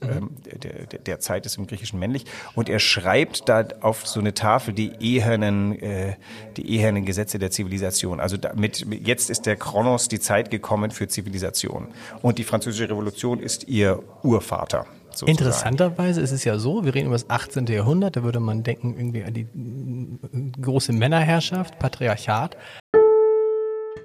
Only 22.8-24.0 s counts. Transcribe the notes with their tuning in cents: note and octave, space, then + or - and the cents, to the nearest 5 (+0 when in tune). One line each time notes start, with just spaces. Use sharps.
A4 -15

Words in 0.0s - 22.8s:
Ähm, der, der, der Zeit ist im Griechischen männlich. Und er schreibt da auf so eine Tafel die ehernen, äh, die ehernen Gesetze der Zivilisation. Also damit, jetzt ist der Kronos die Zeit gekommen für Zivilisation. Und die Französische Revolution ist ihr Urvater. Sozusagen. Interessanterweise ist es ja so, wir reden über das 18. Jahrhundert, da würde man denken, irgendwie an die mm, große Männerherrschaft, Patriarchat.